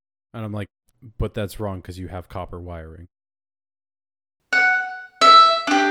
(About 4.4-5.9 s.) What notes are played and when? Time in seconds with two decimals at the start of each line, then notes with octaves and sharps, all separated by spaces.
4.53 F#5
5.21 E5
5.67 D4 G4